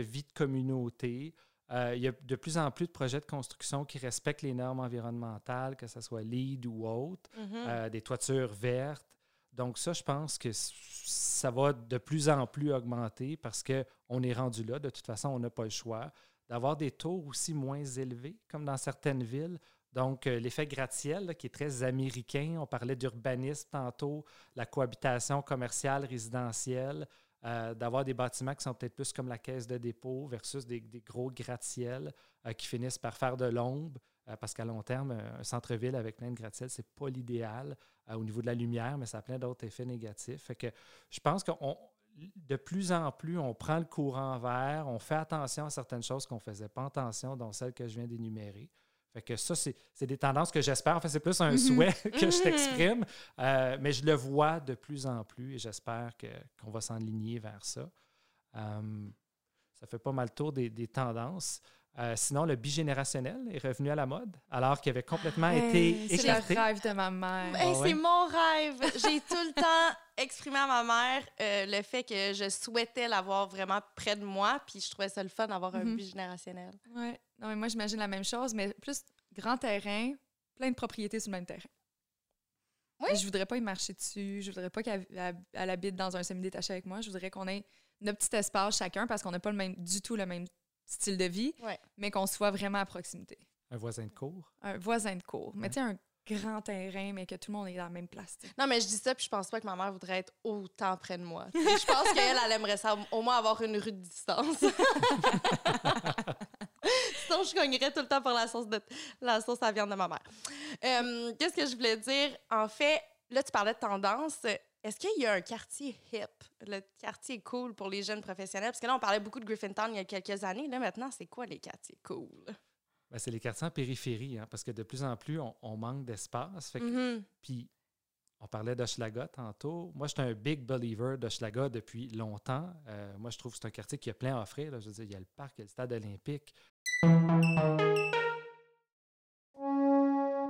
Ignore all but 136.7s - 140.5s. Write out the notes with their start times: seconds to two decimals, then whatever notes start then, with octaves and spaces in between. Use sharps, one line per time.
136.86 B6
137.03 E3
137.29 E3
137.43 E7
137.57 D#3
137.79 G#4
137.96 E7
138.13 A#4
139.57 C#4